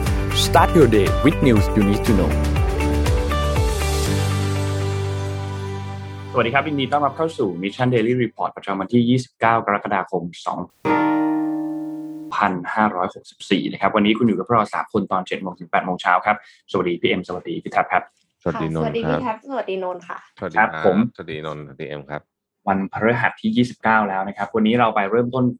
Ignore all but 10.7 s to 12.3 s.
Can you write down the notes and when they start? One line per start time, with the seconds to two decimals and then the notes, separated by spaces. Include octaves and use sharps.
10.85 D#3 D4 F4 A#4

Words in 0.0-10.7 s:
start your day with news you need to know สวัสดีครับยินดีต้อนรับเข้าสู่ Mission Daily Report ประจำวันที่ 29 กรกฎาคม